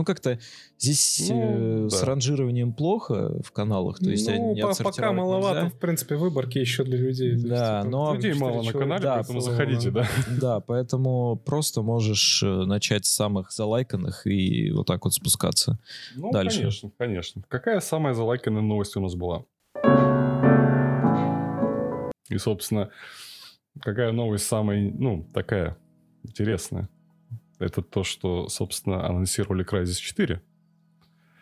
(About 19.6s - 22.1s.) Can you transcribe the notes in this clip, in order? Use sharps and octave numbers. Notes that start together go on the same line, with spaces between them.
D5
C#2 B2 A3 C#5
C#2 B2 A3 D5
A1 A2 E3 A3
C#5
A1 A2 E3 A3 B4
B4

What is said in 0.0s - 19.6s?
Ну, как-то здесь Ну, э, с да. ранжированием плохо в каналах, то есть ну, они по- пока маловато, нельзя. в принципе, выборки еще для людей. Есть Да, это но- Людей мало на канале, да, поэтому заходите, да. Да, поэтому просто можешь э, начать с самых залайканных и вот так вот спускаться. Ну, Дальше. конечно, конечно. Какая самая залайканная новость у нас была?